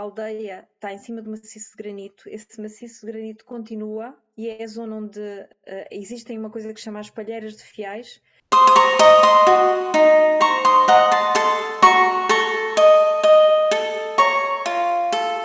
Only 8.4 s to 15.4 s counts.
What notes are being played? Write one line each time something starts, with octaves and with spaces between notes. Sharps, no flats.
C5 C6 D#6
D#6
A#5 C#6
D#5 A#5 C#6
C6 D#6
F#4
D#4
C5 A#5 C#6
C6 D#6
D#5 F#5 A#5
A5 C6
A4 A5 C6
F#4 A#5 C#6
A4 A#5 C#6
D#5
D#5
A4
C#5 A#5 C#6
F4
A4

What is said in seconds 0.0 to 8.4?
A aldeia está em cima do maciço de granito. Esse maciço de granito continua e é a zona onde uh, existem uma coisa que chama as palheiras de Fiais,